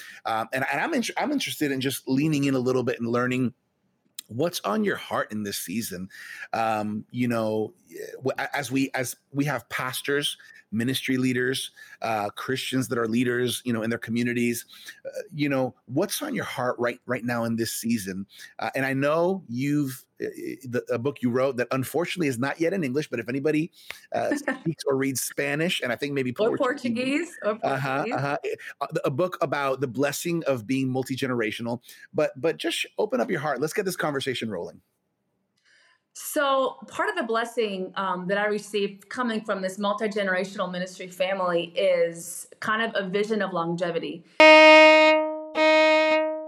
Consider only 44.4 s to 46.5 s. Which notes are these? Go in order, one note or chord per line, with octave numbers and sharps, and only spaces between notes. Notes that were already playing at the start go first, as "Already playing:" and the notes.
Already playing: D#4
D#4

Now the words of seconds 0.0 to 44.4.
Um, and, and I'm in, I'm interested in just leaning in a little bit and learning what's on your heart in this season? Um, you know as we as we have pastors ministry leaders uh, christians that are leaders you know in their communities uh, you know what's on your heart right right now in this season? Uh, and i know you've a book you wrote that unfortunately is not yet in English, but if anybody uh, speaks or reads Spanish, and I think maybe or Portuguese, or uh-huh, Portuguese. Uh-huh, uh-huh. a book about the blessing of being multi generational. But but just open up your heart. Let's get this conversation rolling. So, part of the blessing um, that I received coming from this multi generational ministry family is kind of a vision of longevity.